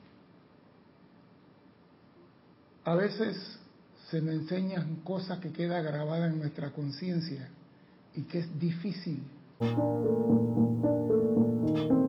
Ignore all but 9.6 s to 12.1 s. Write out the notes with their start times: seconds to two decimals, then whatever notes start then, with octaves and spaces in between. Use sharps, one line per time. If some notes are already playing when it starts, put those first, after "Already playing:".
Already playing: A#2
9.77 D4
10.04 A3
10.30 A#2
10.57 A#2
10.83 D4
11.09 A3
11.37 A#2
11.63 D#3
11.90 C4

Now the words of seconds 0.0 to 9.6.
A veces se nos enseñan cosas que quedan grabadas en nuestra conciencia y que es difícil